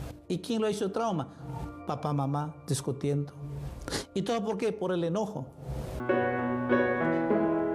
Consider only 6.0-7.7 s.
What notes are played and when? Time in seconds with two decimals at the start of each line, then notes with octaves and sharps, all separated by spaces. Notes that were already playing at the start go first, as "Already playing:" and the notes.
Already playing: B2
6.09 B3 F#4 C#5
6.39 B2
6.69 B3 F#4 C#5
7.00 E3
7.30 G#3 E4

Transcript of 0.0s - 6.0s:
¿Y quién lo hizo trauma? Papá, mamá, discutiendo. ¿Y todo por qué? Por el enojo.